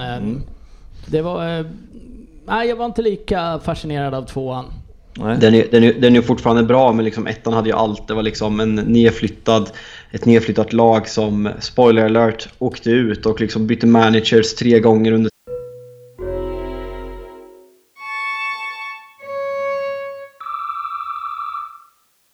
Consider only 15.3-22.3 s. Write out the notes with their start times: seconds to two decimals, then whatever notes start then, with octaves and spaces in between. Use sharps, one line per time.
15.47 B2 B4
16.19 F1 C4 E4 F#4 G#4 A#4 C#5
17.99 A5 C#6
19.22 C#5
20.41 D6 E6